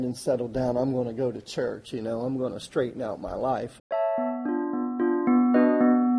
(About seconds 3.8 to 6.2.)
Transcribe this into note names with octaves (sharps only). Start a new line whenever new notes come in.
C#5 E5 A5
B3
D4 F4
B3
D4 F4
B3
D4 F#4 B4 D#5
B3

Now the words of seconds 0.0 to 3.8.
and settle down, I'm going to go to church, you know, I'm going to straighten out my life.